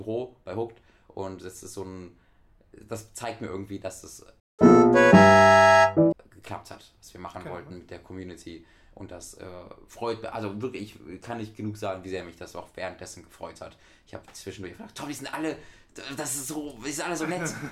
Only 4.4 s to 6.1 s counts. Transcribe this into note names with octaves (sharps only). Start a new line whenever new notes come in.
A#1 B2 F3 A4
B4 C#5
G2 E5 G#5 A#5
E3 D5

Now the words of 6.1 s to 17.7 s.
geklappt hat, was wir machen Genau. wollten mit der Community und das äh, freut mich, also wirklich, ich kann nicht genug sagen, wie sehr mich das auch währenddessen gefreut hat. Ich habe zwischendurch gedacht, Tom, die sind alle, das ist so, die sind alle so nett.